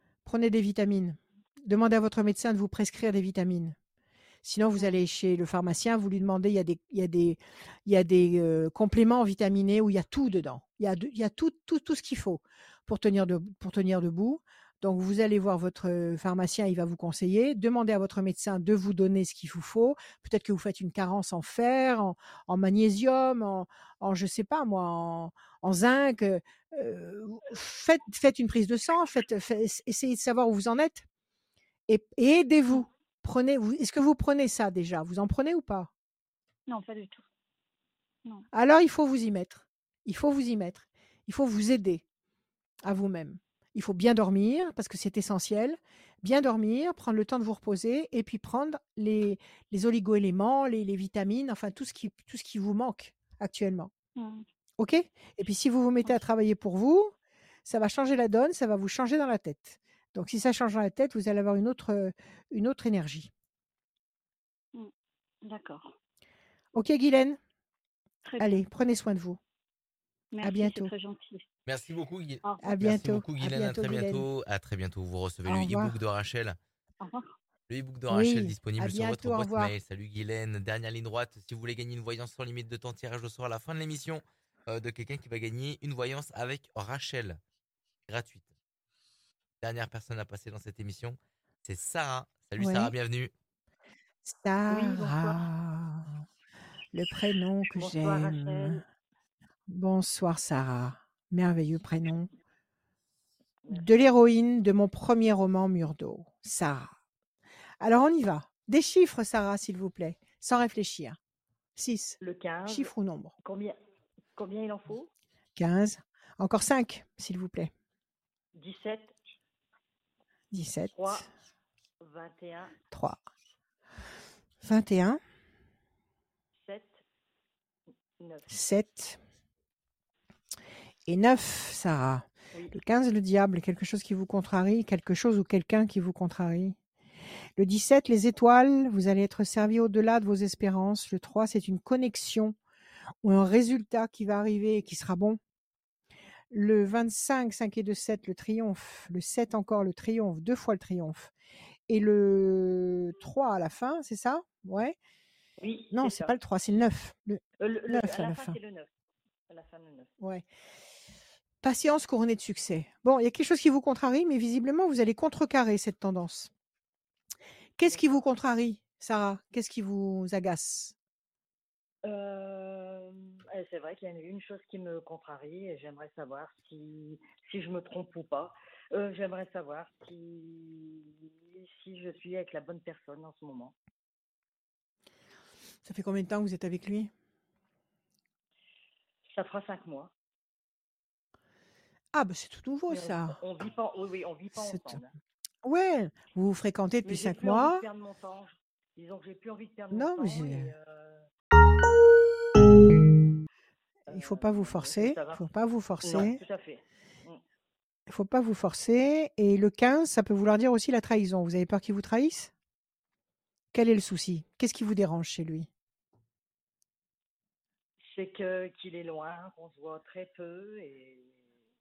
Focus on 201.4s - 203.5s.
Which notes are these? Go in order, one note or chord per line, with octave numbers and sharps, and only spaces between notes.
D#2 G#4 A#5 F6 A#6
A#4 F#6
A1 C3 G#3 G#4 E6
D#3